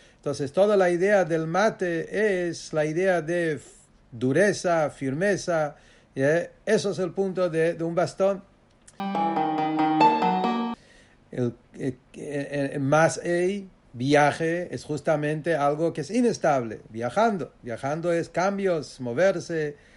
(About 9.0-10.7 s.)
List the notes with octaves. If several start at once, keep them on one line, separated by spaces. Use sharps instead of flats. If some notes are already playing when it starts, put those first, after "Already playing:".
Already playing: G3
E3
D#3
D#3
D#3
A#3 A5
F#3
A#3